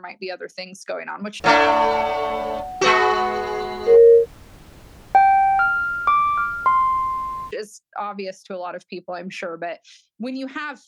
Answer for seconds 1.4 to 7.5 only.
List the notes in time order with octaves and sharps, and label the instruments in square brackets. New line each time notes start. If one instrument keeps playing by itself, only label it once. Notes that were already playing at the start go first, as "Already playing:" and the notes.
[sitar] A2 A3 D4 [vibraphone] F#5
[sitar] G#3 B3 F#4
[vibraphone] A#4 C#5
[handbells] G5
F6
D6
F6
C6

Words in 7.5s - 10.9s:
is obvious to a lot of people, I'm sure. But when you have